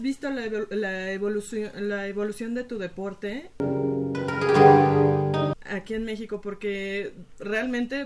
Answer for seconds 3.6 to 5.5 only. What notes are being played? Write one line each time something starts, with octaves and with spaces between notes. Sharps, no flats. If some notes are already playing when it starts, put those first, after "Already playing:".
Already playing: F#2 C#3 E3 G3 A#4
B4
A#4
G#4
G4
G2 D3 G3 G#4
D#4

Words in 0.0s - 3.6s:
visto la, evol- la evolución, la evolución de tu deporte